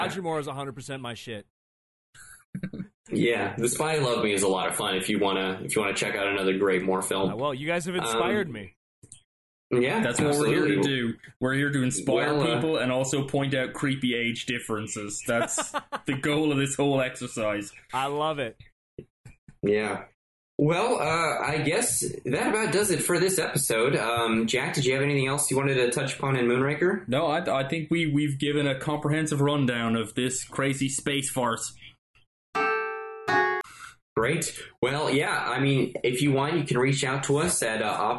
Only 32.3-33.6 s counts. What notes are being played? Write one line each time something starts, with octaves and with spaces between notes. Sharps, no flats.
G4 A4
F#4 G#4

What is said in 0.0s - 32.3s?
Roger Moore is 100 percent my shit. Yeah, The Spy Who Loved Me is a lot of fun if you wanna if you wanna check out another great Moore film. Uh, well, you guys have inspired Um, me. yeah, That's what we're here to do. We're here to inspire Well, uh, people and also point out creepy age differences. That's the goal of this whole exercise. I love it. Yeah. Well, uh, I guess that about does it for this episode. Um, Jack, did you have anything else you wanted to touch upon in Moonraker? No, I, I think we we've given a comprehensive rundown of this crazy space farce.